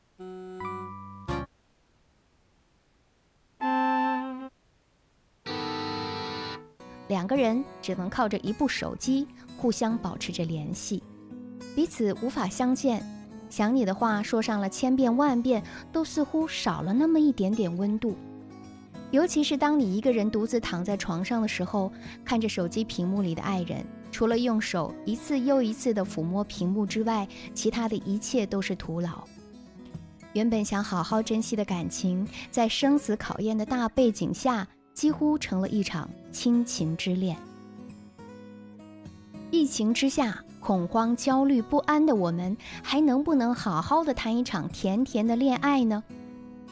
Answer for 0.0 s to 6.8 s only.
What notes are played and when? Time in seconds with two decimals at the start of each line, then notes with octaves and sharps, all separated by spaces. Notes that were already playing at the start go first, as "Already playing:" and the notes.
0.20 F#3
0.60 G2 B5 D6
1.28 C#2 A#2 F3 G3 C#4 D5 G5
3.62 C4 A5
5.47 D#3 B3 G4 A4 B4